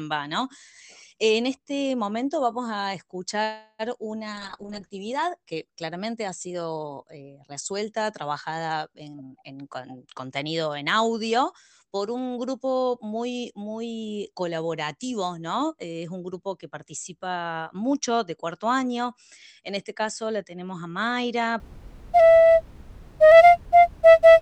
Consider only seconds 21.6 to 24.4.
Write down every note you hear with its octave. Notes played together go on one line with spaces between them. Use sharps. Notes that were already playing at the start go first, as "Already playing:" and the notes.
F5
E5
D#5
E5
F5
F5
E5
E5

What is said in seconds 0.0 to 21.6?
en vano, en este momento vamos a escuchar una, actividad que claramente ha sido eh, resuelta, trabajada en, contenido en audio por un grupo muy, muy colaborativo, ¿no? Eh, es un grupo que participa mucho de cuarto año. En este caso la tenemos a Mayra,